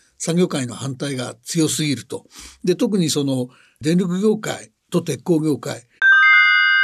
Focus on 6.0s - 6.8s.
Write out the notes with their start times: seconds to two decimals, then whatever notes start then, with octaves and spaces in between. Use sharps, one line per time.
6.02 G6
6.12 D#6
6.23 C7
6.33 F#6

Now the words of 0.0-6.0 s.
産業界の反対が強すぎると。で、特にその電力業界と鉄鋼業界、